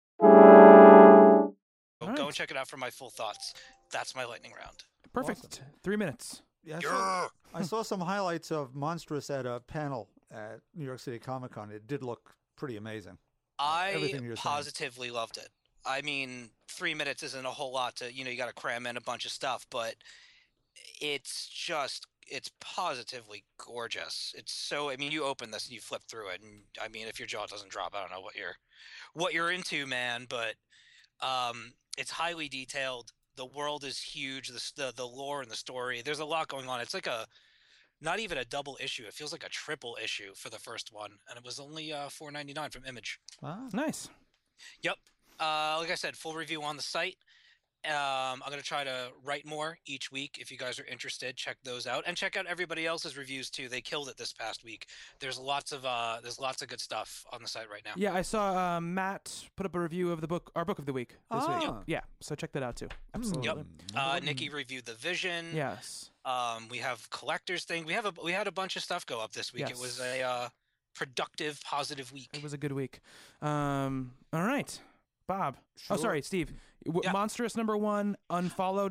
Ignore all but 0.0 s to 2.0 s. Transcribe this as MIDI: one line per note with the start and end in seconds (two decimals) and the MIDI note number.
0.22 1.44 55
0.22 1.44 57
0.22 1.44 61
0.22 1.44 62
0.22 1.44 64
0.22 1.44 68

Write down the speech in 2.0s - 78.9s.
All right. go and check it out for my full thoughts. That's my lightning round. Perfect. Three minutes. Yeah, I saw, I saw some highlights of Monstrous at a panel at New York City Comic Con. It did look pretty amazing. I everything you're saying. positively loved it. I mean, three minutes isn't a whole lot to you know you got to cram in a bunch of stuff, but it's just it's positively gorgeous. It's so I mean, you open this and you flip through it, and I mean, if your jaw doesn't drop, I don't know what you're what you're into, man. But um, it's highly detailed. The world is huge. The, the the lore and the story. There's a lot going on. It's like a not even a double issue. It feels like a triple issue for the first one, and it was only uh, four ninety nine from Image. Wow. Nice. Yep. Uh, like I said, full review on the site. Um, I'm going to try to write more each week. If you guys are interested, check those out and check out everybody else's reviews too. They killed it this past week. There's lots of uh, there's lots of good stuff on the site right now. Yeah, I saw uh, Matt put up a review of the book, our book of the week this Ah. week. Yeah, so check that out too. Absolutely. Yep. Uh, Nikki reviewed the Vision. Yes. Um, we have collectors thing. We have a we had a bunch of stuff go up this week. Yes. It was a uh, productive, positive week. It was a good week. Um, all right, Bob. Oh, sorry, Steve. W- Yeah. Monstrous number one, Unfollowed